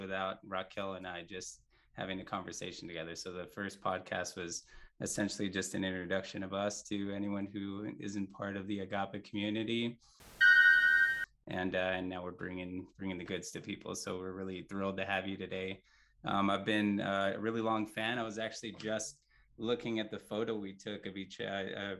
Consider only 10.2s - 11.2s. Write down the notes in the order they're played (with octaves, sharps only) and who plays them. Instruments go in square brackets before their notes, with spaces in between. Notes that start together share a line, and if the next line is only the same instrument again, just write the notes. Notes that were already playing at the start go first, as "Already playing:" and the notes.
[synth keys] F#6 G6 A#6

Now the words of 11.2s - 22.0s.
and uh, and now we're bringing bringing the goods to people. So we're really thrilled to have you today. Um, I've been uh, a really long fan. I was actually just looking at the photo we took of each uh, uh,